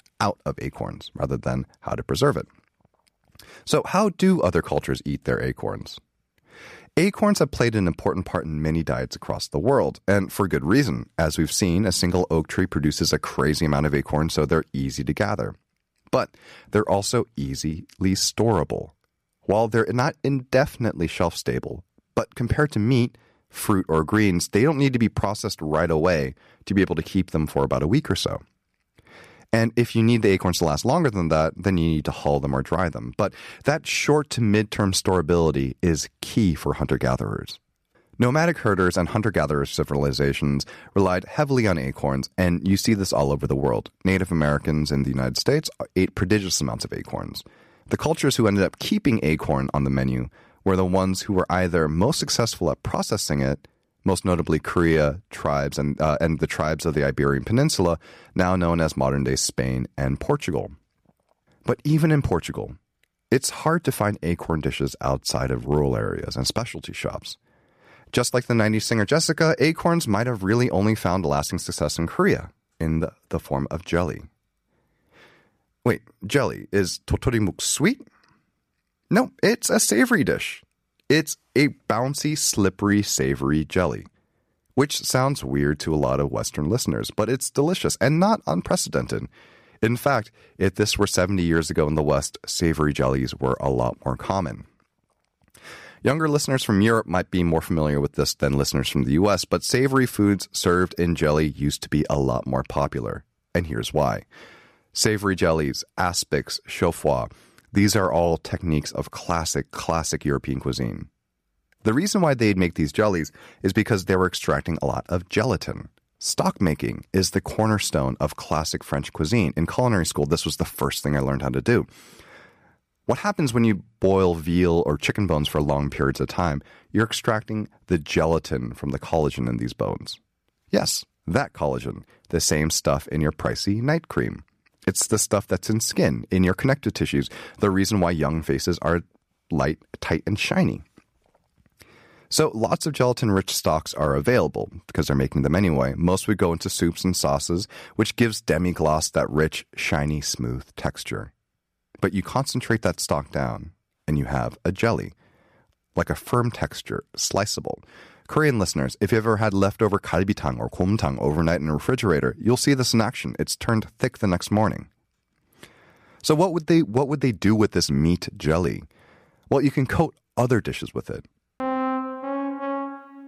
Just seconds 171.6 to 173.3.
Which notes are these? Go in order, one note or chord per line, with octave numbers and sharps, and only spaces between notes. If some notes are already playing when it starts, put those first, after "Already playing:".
Already playing: C4
C#4
C#4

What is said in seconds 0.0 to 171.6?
out of acorns rather than how to preserve it. So, how do other cultures eat their acorns? Acorns have played an important part in many diets across the world, and for good reason. As we've seen, a single oak tree produces a crazy amount of acorns, so they're easy to gather. But they're also easily storable. While they're not indefinitely shelf stable, but compared to meat, fruit, or greens, they don't need to be processed right away to be able to keep them for about a week or so. And if you need the acorns to last longer than that, then you need to hull them or dry them. But that short to mid-term storability is key for hunter-gatherers. Nomadic herders and hunter gatherer civilizations relied heavily on acorns, and you see this all over the world. Native Americans in the United States ate prodigious amounts of acorns. The cultures who ended up keeping acorn on the menu were the ones who were either most successful at processing it most notably Korea tribes and, uh, and the tribes of the Iberian Peninsula, now known as modern day Spain and Portugal. But even in Portugal, it's hard to find acorn dishes outside of rural areas and specialty shops. Just like the 90s singer Jessica, acorns might have really only found lasting success in Korea in the, the form of jelly. Wait, jelly. Is totorimuk sweet? No, it's a savory dish. It's a bouncy, slippery, savory jelly. Which sounds weird to a lot of Western listeners, but it's delicious and not unprecedented. In fact, if this were 70 years ago in the West, savory jellies were a lot more common. Younger listeners from Europe might be more familiar with this than listeners from the US, but savory foods served in jelly used to be a lot more popular. And here's why. Savory jellies, aspics, chaudfroid, these are all techniques of classic, classic European cuisine. The reason why they'd make these jellies is because they were extracting a lot of gelatin. Stock making is the cornerstone of classic French cuisine. In culinary school, this was the first thing I learned how to do. What happens when you boil veal or chicken bones for long periods of time? You're extracting the gelatin from the collagen in these bones. Yes, that collagen, the same stuff in your pricey night cream. It's the stuff that's in skin, in your connective tissues, the reason why young faces are light, tight, and shiny. So lots of gelatin rich stocks are available because they're making them anyway. Most would go into soups and sauces, which gives demi glace that rich, shiny, smooth texture. But you concentrate that stock down and you have a jelly, like a firm texture, sliceable. Korean listeners, if you've ever had leftover kalbitang or gomtang overnight in a refrigerator, you'll see this in action. It's turned thick the next morning. So what would they what would they do with this meat jelly? Well, you can coat other dishes with it,